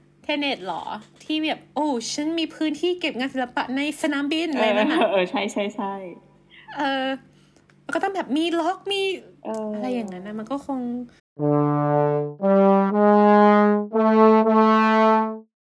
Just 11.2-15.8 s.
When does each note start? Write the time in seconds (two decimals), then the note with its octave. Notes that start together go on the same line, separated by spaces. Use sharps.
11.40 D3
12.42 G3
12.92 G#3
13.94 A3
14.45 A3